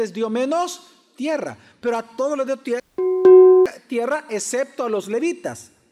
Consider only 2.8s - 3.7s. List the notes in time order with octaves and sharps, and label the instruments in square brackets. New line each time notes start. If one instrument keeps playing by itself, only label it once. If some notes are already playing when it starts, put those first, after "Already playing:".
[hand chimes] F#4
F#4